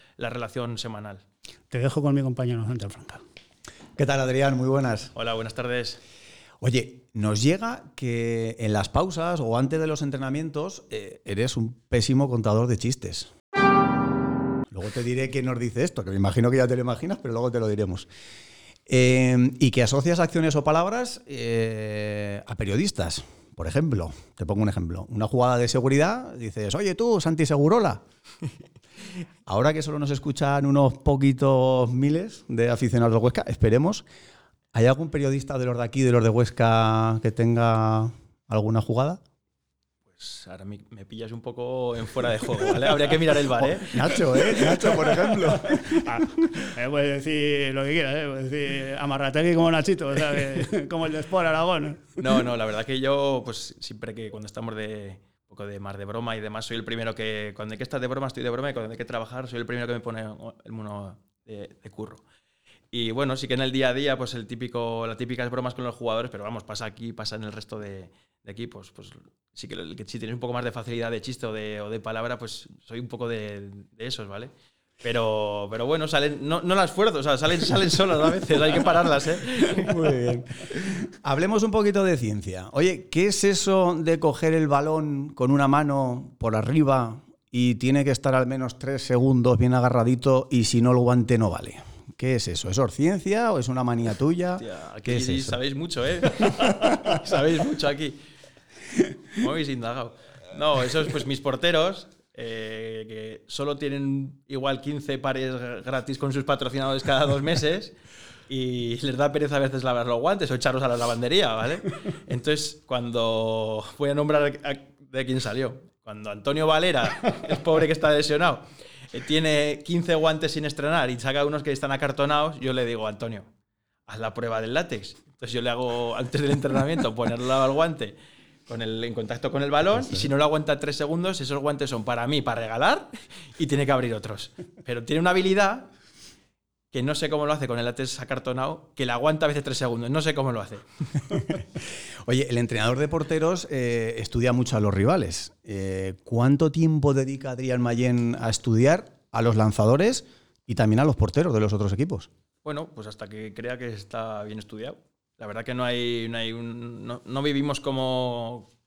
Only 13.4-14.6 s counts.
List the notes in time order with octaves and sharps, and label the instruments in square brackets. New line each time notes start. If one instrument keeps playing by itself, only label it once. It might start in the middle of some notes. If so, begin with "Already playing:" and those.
[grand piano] F1 D#2 C#3 G3 [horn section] G4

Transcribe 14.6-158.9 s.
Luego te diré quién nos dice esto, que me imagino que ya te lo imaginas, pero luego te lo diremos. Eh, y que asocias acciones o palabras eh, a periodistas. Por ejemplo, te pongo un ejemplo. Una jugada de seguridad, dices, oye tú, Santi Segurola. Ahora que solo nos escuchan unos poquitos miles de aficionados de Huesca, esperemos ¿Hay algún periodista de los de aquí, de los de Huesca, que tenga alguna jugada? Pues ahora me, me pillas un poco en fuera de juego, ¿vale? Habría que mirar el bar, ¿eh? Nacho, ¿eh? Nacho, por ejemplo. Ah, eh, puedes decir lo que quieras, ¿eh? puedes decir amarrategui como Nachito, o sea, que- como el de Sport Aragón. No, no, la verdad que yo, pues siempre que cuando estamos de un poco de más de broma y demás, soy el primero que, cuando hay que estar de broma, estoy de broma y cuando hay que trabajar, soy el primero que me pone el mono de, de curro. Y bueno, sí que en el día a día, pues el típico, las típicas bromas con los jugadores, pero vamos, pasa aquí, pasa en el resto de, equipos. Pues sí que, si tienes un poco más de facilidad de chiste o de, o de palabra, pues soy un poco de, de esos, ¿vale? Pero, pero bueno, salen, no, no las fuerzo, o sea, salen, salen solas a veces, hay que pararlas, ¿eh? Muy bien. Hablemos un poquito de ciencia. Oye, ¿qué es eso de coger el balón con una mano por arriba y tiene que estar al menos tres segundos bien agarradito y si no el guante no vale? ¿Qué es eso? ¿Es ciencia o es una manía tuya? Aquí ¿Qué es eso? sabéis mucho, ¿eh? sabéis mucho aquí. ¿Cómo habéis indagado? No, eso es pues mis porteros, eh, que solo tienen igual 15 pares gratis con sus patrocinadores cada dos meses y les da pereza a veces lavar los guantes o echarlos a la lavandería, ¿vale? Entonces, cuando voy a nombrar a- de quién salió, cuando Antonio Valera, el pobre que está lesionado, tiene 15 guantes sin estrenar y saca unos que están acartonados, yo le digo, Antonio, haz la prueba del látex. Entonces yo le hago antes del entrenamiento ponerle al guante con el, en contacto con el balón y si no lo aguanta tres segundos, esos guantes son para mí, para regalar y tiene que abrir otros. Pero tiene una habilidad que no sé cómo lo hace con el látex acartonado, que le aguanta a veces tres segundos. No sé cómo lo hace. Oye, el entrenador de porteros eh, estudia mucho a los rivales. Eh, ¿Cuánto tiempo dedica Adrián Mayén a estudiar a los lanzadores y también a los porteros de los otros equipos? Bueno, pues hasta que crea que está bien estudiado. La verdad que no hay, no, hay un- no, no vivimos como,